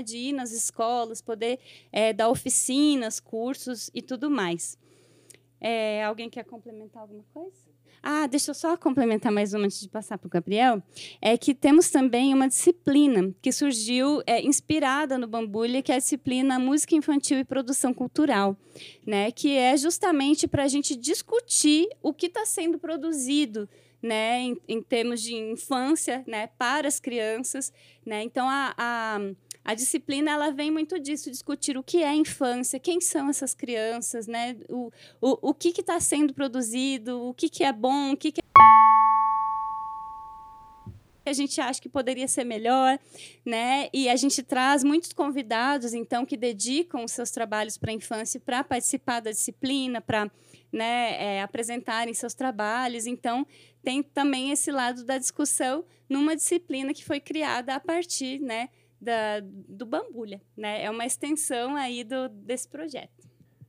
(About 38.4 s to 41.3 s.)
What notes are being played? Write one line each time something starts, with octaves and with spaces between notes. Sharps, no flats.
A5 C#6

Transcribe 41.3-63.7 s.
a gente acha que poderia ser melhor, né? E a gente traz muitos convidados, então, que dedicam os seus trabalhos para a infância para participar da disciplina, para né, é, apresentarem seus trabalhos. Então, tem também esse lado da discussão numa disciplina que foi criada a partir, né? da, do Bambulha, né? É uma extensão aí do, desse projeto.